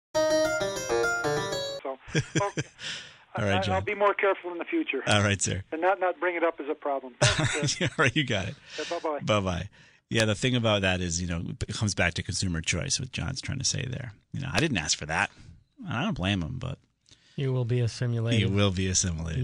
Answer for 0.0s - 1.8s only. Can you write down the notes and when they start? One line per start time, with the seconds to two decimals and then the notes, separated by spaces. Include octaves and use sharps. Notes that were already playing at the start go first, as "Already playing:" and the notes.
0.15 D#4
0.30 D#4
0.45 F5
0.60 G3
0.76 C5
0.90 A#2
1.03 F5
1.24 D3
1.37 G3
1.52 C#5